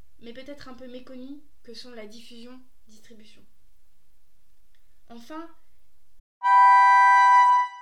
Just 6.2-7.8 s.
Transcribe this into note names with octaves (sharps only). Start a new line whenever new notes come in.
G5 B5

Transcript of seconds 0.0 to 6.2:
mais peut-être un peu méconnus, que sont la diffusion, distribution. Enfin,